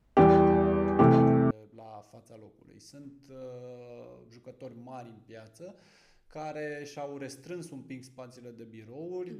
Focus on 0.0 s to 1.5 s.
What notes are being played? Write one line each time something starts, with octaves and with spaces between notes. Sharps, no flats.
E2 E3 G3 G4
C3 E3 A3 G4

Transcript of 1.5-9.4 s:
la fața locului. Sunt uh, jucători mari în piață care și-au restrâns un pic spațiile de birouri, uh-huh.